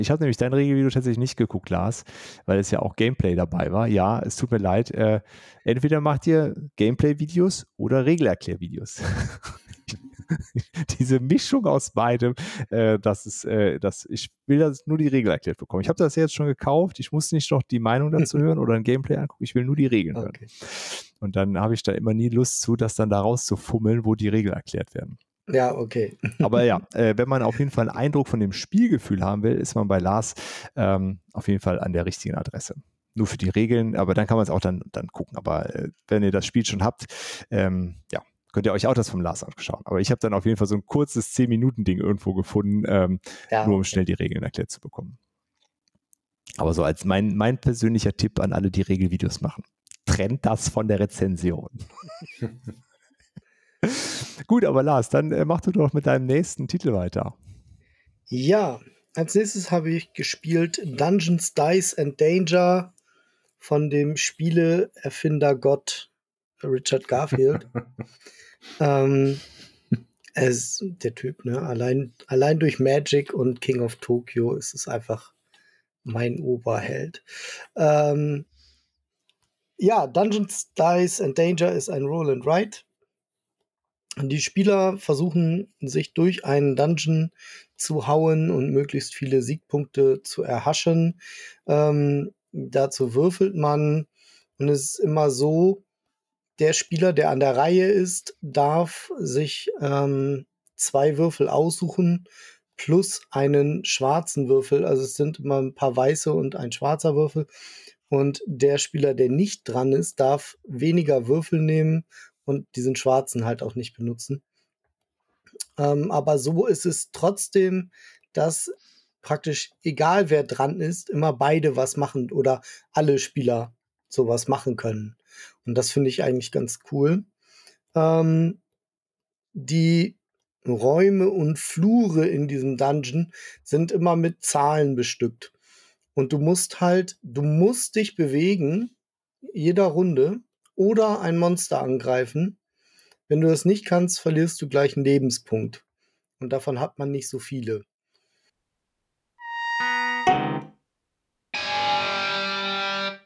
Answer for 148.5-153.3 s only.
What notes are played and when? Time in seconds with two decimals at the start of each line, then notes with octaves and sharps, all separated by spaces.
149.41 A#5
149.80 B3
150.27 C#2 C3 D#3 F#4
151.55 G3 G#5